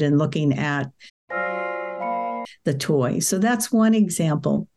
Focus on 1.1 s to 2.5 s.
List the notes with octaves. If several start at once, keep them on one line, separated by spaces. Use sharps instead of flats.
F#3 F4 C5 D5 G#5 E6 F6 A#6
A#3 F5 B5 C#7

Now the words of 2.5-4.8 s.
the toy. So that's one example.